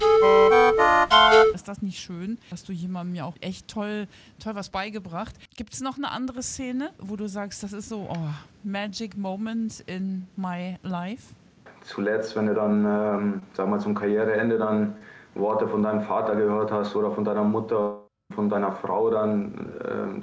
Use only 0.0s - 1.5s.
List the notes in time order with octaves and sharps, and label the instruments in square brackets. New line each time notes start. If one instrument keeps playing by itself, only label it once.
[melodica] G#4 [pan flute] A4
[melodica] G3 C6
B3 G5 C#6
D4 F4 D#5
[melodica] A3 F5 F#5 [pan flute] C6
[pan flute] A4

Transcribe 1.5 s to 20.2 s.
ist das nicht schön. Hast du jemandem ja auch echt toll, toll was beigebracht. Gibt es noch eine andere Szene, wo du sagst, das ist so, oh, Magic Moment in my life? Zuletzt, wenn du dann, ähm, sag mal, zum Karriereende dann Worte von deinem Vater gehört hast oder von deiner Mutter, von deiner Frau dann, äh,